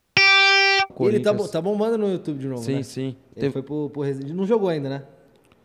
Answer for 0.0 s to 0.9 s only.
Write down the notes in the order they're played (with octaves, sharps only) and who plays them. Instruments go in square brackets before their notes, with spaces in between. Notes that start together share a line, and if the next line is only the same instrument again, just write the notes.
[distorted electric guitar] G4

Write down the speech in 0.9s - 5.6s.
ele Corinthians. tá, tá bombando no YouTube de novo, Sim, né? sim. Ele Teve- foi pro, pro Resende. Não jogou ainda, né?